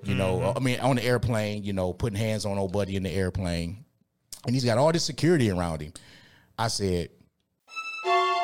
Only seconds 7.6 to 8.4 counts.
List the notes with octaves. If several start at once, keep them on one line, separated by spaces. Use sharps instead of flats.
E6
F#4 F5 A5 C6